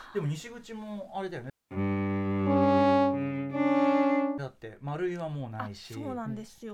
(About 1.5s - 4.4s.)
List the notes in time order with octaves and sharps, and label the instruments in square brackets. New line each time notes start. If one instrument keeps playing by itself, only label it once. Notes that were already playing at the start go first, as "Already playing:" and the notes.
[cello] G2
[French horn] C#4
[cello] C#3
[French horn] C#4 [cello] D4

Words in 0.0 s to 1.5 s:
でも西口もあれだよね。